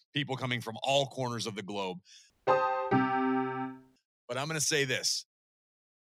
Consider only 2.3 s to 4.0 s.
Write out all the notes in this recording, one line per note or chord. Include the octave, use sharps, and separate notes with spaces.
G4 C5 A5 D#6
C3 G4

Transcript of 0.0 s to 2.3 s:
people coming from all corners of the globe.